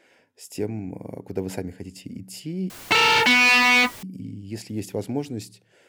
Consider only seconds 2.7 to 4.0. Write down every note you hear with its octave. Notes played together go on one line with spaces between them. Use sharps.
A4 A#4
B3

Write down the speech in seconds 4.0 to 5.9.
И если есть возможность,